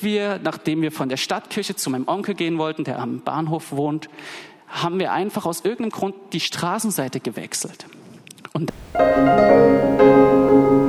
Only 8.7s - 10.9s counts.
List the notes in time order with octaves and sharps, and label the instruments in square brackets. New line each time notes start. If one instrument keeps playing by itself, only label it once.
[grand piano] F5
C#4 C5 D#5
C#3
F5
G#3
D#5
C#3 A#4 C#5
C#3
C#4
C#3 G#4 C5
C#3
C#3
C#3 G#4
C#3